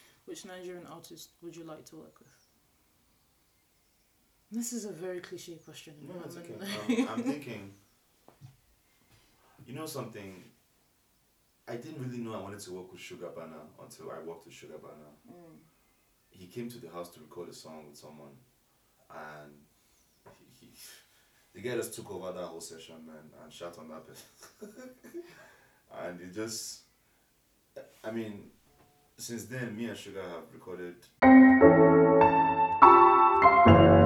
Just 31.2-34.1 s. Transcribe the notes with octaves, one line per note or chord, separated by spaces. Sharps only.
C4 A#6 C#7
E3 C#4 A4
A5
F4 G4 A5 B5 C#6 E6
F5 C6 C7
F#1 E3 F7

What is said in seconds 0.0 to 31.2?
which Nigerian artist would you like to work with? This is a very cliche question. No, it's okay. Um, I'm thinking. You know something. I didn't really know I wanted to work with Sugar Banner until I worked with Sugar Banner. Mm. He came to the house to record a song with someone, and he, he the guy just took over that whole session, man, and shot on that person. and it just, I mean, since then, me and Sugar have recorded